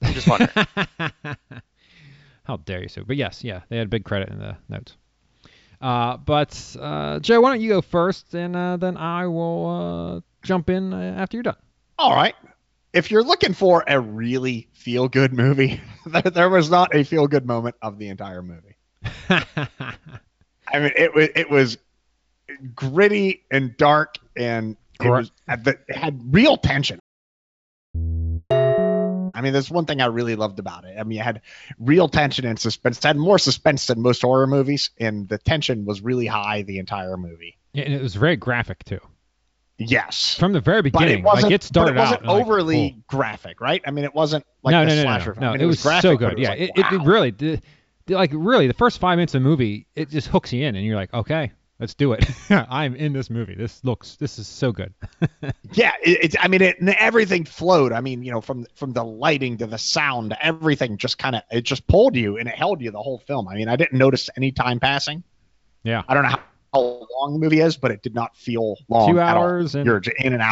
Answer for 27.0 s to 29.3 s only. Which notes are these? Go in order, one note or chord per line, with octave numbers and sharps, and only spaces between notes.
E2
C3 F#4 G#4 E5
F#3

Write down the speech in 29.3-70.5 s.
I mean, that's one thing I really loved about it. I mean, it had real tension and suspense. It had more suspense than most horror movies, and the tension was really high the entire movie. Yeah, and it was very graphic too. Yes, From the very but beginning, it wasn't. like it started but it wasn't out like, overly cool. graphic, right? I mean, it wasn't like no, no, no, slasher. no, film. no. I mean, it, was, graphic, so good. it yeah, it, like, it, it really, the, the- like really, the first five minutes of the movie, it just hooks you in, and you're like, okay, let's do it. I'm in this movie. This looks, this is so good. Yeah, it, it's. I mean, it, everything flowed. I mean, you know, from from the lighting to the sound, everything just kind of it just pulled you and it held you the whole film. I mean, I didn't notice any time passing. Yeah. I don't know how, how long the movie is, but it did not feel long. Two at all. hours and You're in and out.